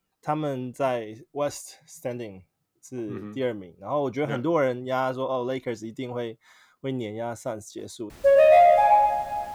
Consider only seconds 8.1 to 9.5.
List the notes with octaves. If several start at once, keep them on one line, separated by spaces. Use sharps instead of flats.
C#5
D#5
F5
G#5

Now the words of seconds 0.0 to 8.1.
他们在 West Standing 是第二名，嗯、然后我觉得很多人压说，嗯、哦，Lakers 一定会 会碾压 Suns 结束。